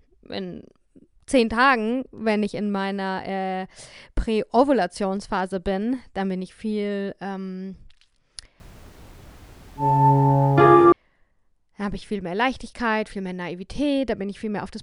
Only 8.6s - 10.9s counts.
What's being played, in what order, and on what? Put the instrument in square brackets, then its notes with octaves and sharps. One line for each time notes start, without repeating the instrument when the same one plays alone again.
[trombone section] C#3 [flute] A5
[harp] F4 G#4 A#4 [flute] D6